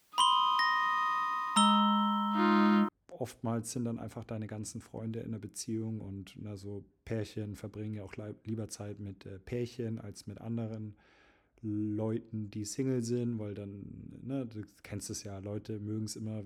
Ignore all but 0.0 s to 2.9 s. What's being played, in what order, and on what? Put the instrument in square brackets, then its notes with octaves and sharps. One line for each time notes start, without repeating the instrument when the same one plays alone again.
[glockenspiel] B5 C6 G7 [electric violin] D#6
[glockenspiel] A#6
[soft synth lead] G#3 [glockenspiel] A#5 E6 G7
[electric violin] D#4 F4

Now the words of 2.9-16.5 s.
oftmals sind dann einfach deine ganzen Freunde in der Beziehung und na, so Pärchen verbringen ja auch lieber Zeit mit äh, Pärchen als mit anderen Leuten, die Single sind, weil dann, ne, du kennst es ja, Leute mögen es immer,